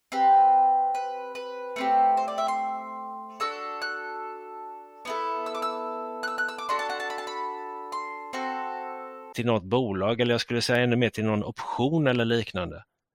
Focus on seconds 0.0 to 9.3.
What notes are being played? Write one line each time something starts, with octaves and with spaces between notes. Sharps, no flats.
C4 G4 B4
B4
B4
A3 C4 G4
C5
D5
E5
C6
D4 F#4 A4 E6
F#6
B3 E4 A4
E6
D6
E6
F#6
E6
F#6
E6
D6
D4 F#4 A4 C6
A5
F#5
A5
B5
A5
B5
C6
C4 F#4 A4